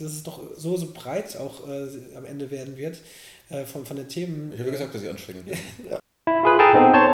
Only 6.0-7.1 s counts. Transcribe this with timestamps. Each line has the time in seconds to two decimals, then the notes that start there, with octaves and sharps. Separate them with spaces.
6.27 E4
6.43 F4 G#4 B4
6.59 G#4 A4 G5 A5 A#5
6.74 B3 C4 D#4
6.93 C5 C#5 A5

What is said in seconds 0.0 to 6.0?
dass es doch so, so breit auch äh, am Ende werden wird äh, von, von den Themen. Ich habe gesagt, dass sie anstrengend sind.